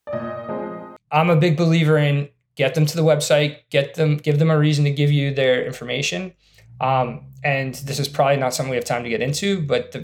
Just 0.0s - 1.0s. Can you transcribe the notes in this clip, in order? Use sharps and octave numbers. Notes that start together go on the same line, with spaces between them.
D5
A#2 D#5
F3 G#3 C4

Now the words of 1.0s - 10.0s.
I'm a big believer in get them to the website, get them, give them a reason to give you their information. Um, and this is probably not something we have time to get into, but the,